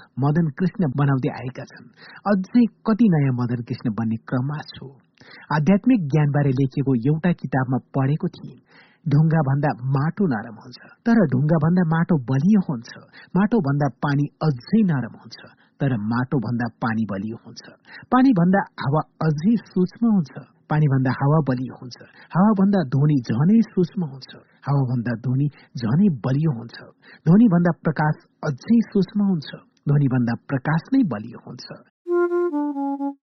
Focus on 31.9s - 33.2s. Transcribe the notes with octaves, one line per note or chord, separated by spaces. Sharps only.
F4
F4
D4
C#4
C#4